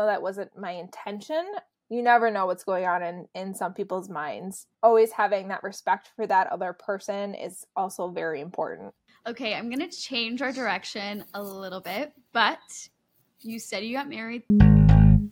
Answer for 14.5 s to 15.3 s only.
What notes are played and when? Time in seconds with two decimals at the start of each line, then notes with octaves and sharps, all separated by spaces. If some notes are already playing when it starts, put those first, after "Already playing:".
Already playing: G#3
14.60 G#1
14.88 G#1